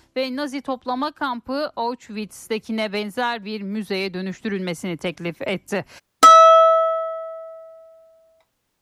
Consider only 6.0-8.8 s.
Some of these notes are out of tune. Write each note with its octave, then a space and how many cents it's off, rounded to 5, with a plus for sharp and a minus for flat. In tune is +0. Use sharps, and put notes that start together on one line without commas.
E5 -20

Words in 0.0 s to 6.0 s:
ve Nazi toplama kampı Auschwitz'tekine benzer bir müzeye dönüştürülmesini teklif etti.